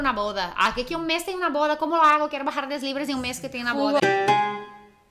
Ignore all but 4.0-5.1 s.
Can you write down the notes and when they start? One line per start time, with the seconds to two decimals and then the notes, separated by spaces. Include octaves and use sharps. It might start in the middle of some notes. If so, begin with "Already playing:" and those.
4.02 G3 G4
4.28 G#3 G#4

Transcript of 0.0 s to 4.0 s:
uma boda. Ah, que que um mês tem uma boda, como lo hago? Quero bajar 10 libras em um mês que tem Jugo, boda.